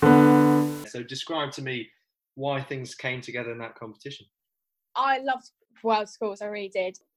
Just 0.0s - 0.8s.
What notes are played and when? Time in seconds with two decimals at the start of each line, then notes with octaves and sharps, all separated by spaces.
0.02 D3 B3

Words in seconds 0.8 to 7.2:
So describe to me why things came together in that competition. I loved World Schools, I really did.